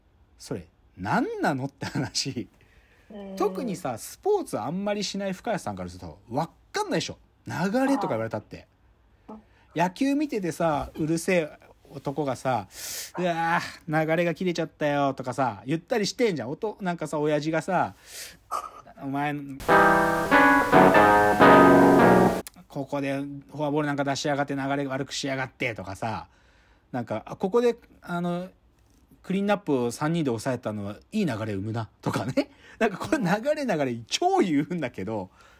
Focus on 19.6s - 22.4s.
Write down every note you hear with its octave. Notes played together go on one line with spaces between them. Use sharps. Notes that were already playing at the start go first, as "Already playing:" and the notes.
E3 G3 D#4
C#4 D4 B4
F#2 A2 D3 B3
G#2 D#4 A5
C#2 F#2 A#2 G#3 B3 D#4
B1 E2 A#3